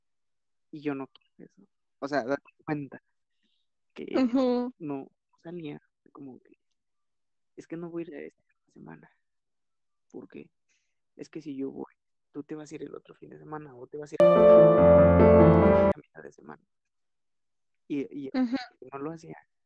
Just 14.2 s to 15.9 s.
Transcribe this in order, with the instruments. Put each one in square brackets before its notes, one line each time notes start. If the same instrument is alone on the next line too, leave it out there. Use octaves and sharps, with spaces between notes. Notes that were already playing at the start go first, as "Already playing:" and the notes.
Already playing: [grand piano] F3 [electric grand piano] D5
[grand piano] A3
E3
F2
F2
A3
E3
G3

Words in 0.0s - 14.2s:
Y yo no quiero eso. O sea, date cuenta que no salía como que, es que no voy a ir a esta semana. porque Es que si yo voy, tú te vas a ir el otro fin de semana o te vas a ir